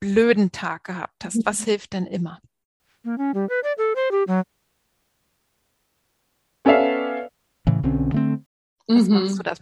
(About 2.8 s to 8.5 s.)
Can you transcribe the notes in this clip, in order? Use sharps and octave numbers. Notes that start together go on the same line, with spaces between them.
A#3
C#4
G3
B4
D5
A4
C5
G4
F#3
B3 C#4 A4 D5 E5 F5
A2 C#3 E3
B1 D3 C4 C#4
D3 A3 C4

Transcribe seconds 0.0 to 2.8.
blöden Tag gehabt hast, was mhm. hilft denn immer?